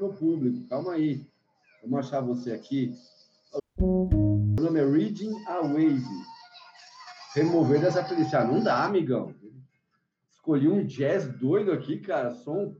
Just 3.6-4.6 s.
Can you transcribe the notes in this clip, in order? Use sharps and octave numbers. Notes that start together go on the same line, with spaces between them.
F#3 G#3
G#2 D#4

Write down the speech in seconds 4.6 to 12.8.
nome é Reading a Wave. Remover dessa playlist. Ah, não dá, amigão. escolhi um jazz doido aqui, cara. Som